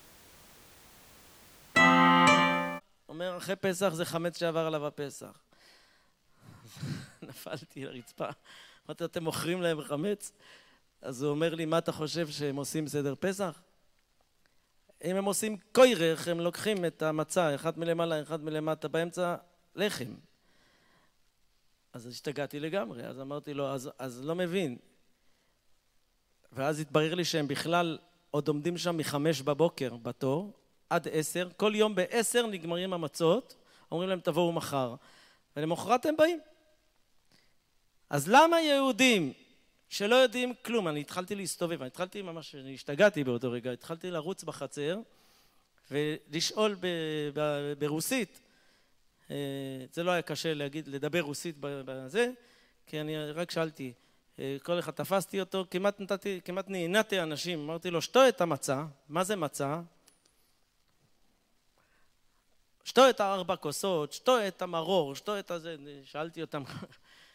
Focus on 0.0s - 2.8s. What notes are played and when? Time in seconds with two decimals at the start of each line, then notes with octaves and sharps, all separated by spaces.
1.76 F3 C4 E5
2.27 D5